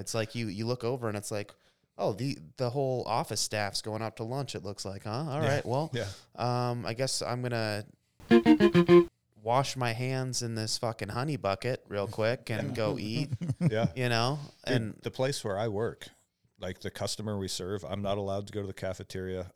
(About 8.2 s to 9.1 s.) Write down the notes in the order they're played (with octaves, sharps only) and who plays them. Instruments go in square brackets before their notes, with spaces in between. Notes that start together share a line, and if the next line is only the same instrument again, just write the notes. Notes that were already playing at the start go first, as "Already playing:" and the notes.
[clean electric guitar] A#3 [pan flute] F4
[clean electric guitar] A#3 [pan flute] D#4
[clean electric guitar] G#3 [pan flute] F4
[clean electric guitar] F3 [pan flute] F4
[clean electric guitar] F3 [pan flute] F4